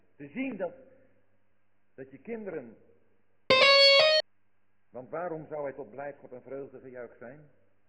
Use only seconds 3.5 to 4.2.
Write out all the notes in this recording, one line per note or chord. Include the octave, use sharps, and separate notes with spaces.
C5
C#5
D#5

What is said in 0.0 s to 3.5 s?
te zien dat dat je kinderen,